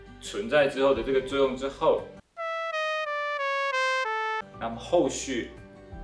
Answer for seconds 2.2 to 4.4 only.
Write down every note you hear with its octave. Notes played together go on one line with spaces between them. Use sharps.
E5
D#5
D5
C#5
C5
A4